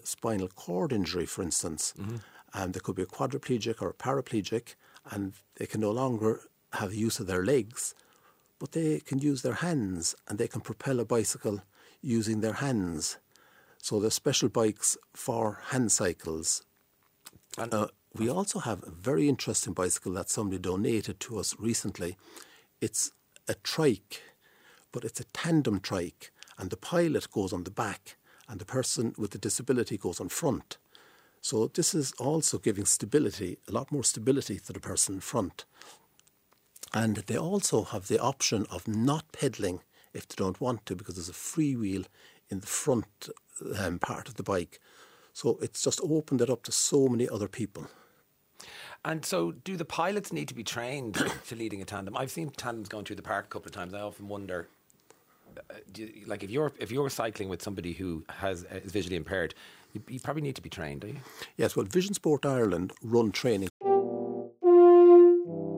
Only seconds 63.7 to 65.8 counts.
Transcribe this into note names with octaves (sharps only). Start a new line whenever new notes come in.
A#2 G3 B3 G4
F4
G2 E3